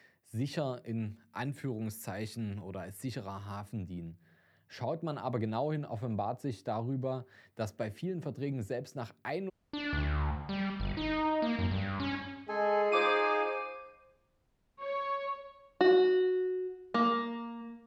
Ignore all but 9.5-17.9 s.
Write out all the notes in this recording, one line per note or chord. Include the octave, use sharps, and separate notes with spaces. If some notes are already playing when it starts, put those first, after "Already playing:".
D4
D2
G3
G1
D#4
A#3
F#2
G2
C#4
G#3 G#4 A4 G#5
D#4 F4 C5 G#5 D6 D#7
C#5
F#4
A#3